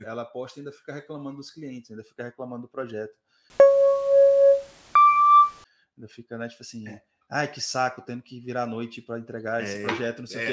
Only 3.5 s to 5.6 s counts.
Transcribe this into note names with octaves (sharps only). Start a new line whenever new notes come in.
C#5
D6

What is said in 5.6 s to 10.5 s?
Ainda fica, né, tipo assim, ai, que saco, tendo que virar à noite para entregar esse É, projeto, não sei o é, quê.